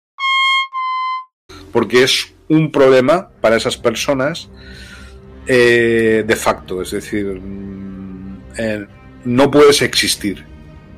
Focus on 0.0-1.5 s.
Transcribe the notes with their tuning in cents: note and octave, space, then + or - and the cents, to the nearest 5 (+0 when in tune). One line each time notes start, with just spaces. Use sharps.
C6 +45
C6 -25